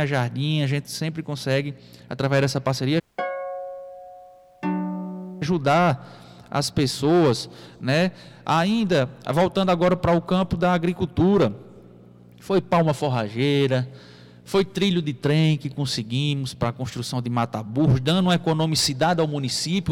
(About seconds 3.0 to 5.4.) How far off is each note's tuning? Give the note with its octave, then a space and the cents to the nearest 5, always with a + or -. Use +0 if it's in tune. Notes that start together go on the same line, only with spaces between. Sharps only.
C#5 -20 F#5 -30
F#3 -5 D4 +25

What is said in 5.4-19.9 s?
ajudar as pessoas, né? Ainda, voltando agora para o campo da agricultura, foi palma forrageira, foi trilho de trem que conseguimos para a construção de mataburros, dando uma economicidade ao município.